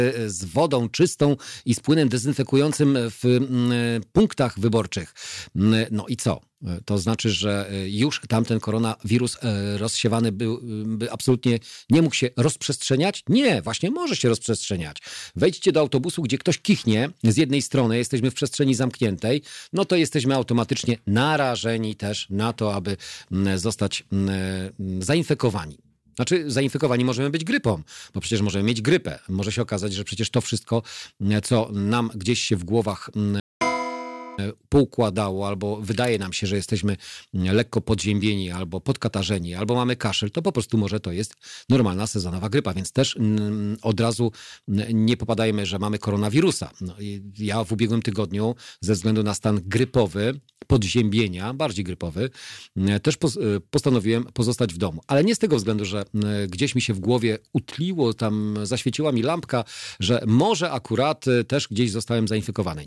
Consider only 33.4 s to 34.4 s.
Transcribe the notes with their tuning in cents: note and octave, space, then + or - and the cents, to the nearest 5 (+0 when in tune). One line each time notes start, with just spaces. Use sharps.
B3 +30 E4 +0 F5 +0